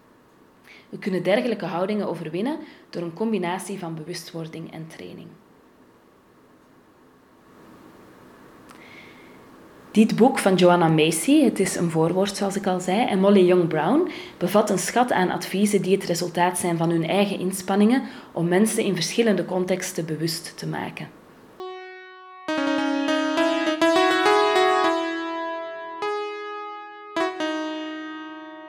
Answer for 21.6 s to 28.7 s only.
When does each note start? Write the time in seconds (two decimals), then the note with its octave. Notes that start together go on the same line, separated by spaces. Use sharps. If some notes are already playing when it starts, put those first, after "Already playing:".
Already playing: F#4
22.48 D#4
22.58 C#4
22.67 D#4
22.78 C#4
23.08 D#4
23.37 E4
23.67 D#4
23.81 E4
23.96 F#4
24.11 F#4
24.26 G#4
24.55 F#4
24.84 E4
26.02 G#4
27.16 E4
27.20 F#4
27.40 D#4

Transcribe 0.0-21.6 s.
We kunnen dergelijke houdingen overwinnen door een combinatie van bewustwording en training. Dit boek van Joanna Macy, het is een voorwoord zoals ik al zei, en Molly Young Brown bevat een schat aan adviezen die het resultaat zijn van hun eigen inspanningen om mensen in verschillende contexten bewust te maken.